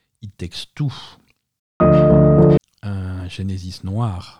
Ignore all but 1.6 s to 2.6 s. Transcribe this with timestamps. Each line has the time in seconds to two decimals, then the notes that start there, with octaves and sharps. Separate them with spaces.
1.80 D2 D3 F3 D#5 D#6
2.10 D2 D3 F3
2.38 D3 F3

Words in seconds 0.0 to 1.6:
It Takes Two,